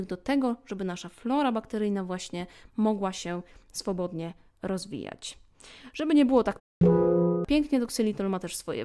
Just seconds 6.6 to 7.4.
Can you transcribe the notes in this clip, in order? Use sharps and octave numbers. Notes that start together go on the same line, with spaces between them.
F3 G#4 B4